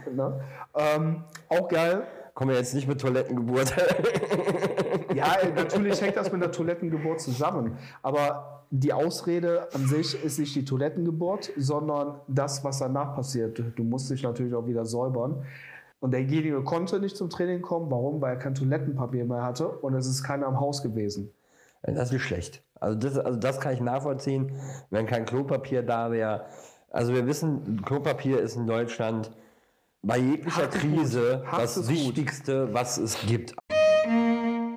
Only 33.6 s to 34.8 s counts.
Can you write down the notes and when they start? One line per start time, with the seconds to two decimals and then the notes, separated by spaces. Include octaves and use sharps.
33.72 D#5
34.08 A#3